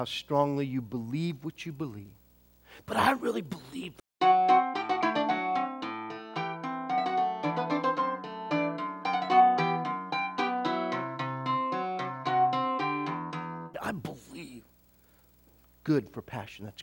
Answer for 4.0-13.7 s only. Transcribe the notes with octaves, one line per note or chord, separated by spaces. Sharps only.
F#3 F#4 F#5
C4 F#4 F#5
A2 G4 G5
F#4 F#5
A3 E4 E5
D4 D5
F#3 F#4 F#5
C4
A2
A3
E3 G4 G5
C4
F#2 F#5
E5
F#4 F#5
A3
E3 D4 D5
B3 B4
C4 D4 D5
C4 C5
F#2 C4 C5
A3
E3 D4 D5
F#2
F#2 G5
F#5
E5
B3 F#4 F#5
E3 G4 G5
F#2
F#2 G5
B3 G4 G5
F#3 E4 E5
C3
C3
C4
F#3
C3
C3 F#4 F#5
C4
D3 G4 G5
E2
E2